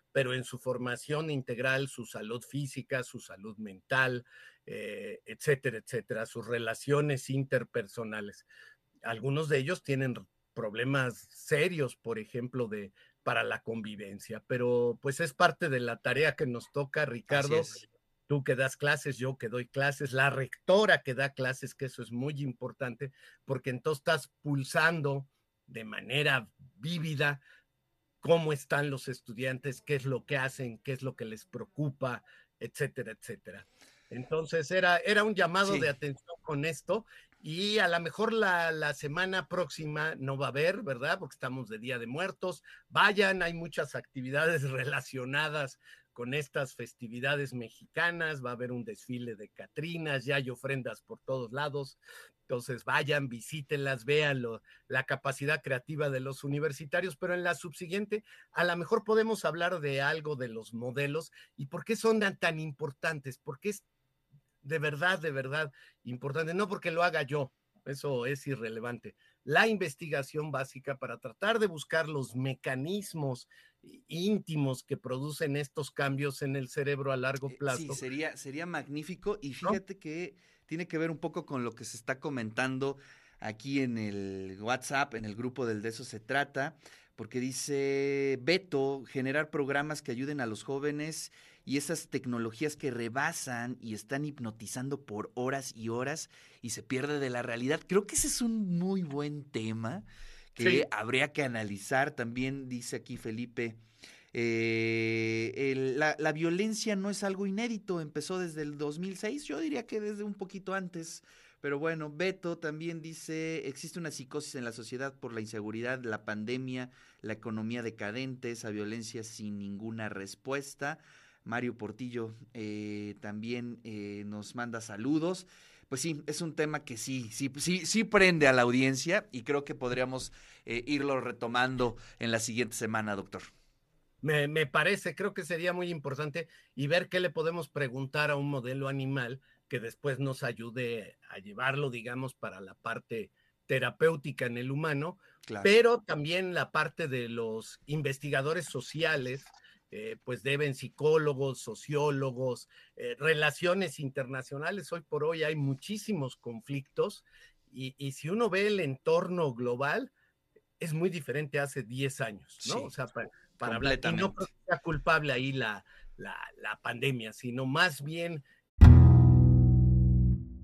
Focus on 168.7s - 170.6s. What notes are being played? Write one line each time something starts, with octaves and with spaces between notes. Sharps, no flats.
B1 E2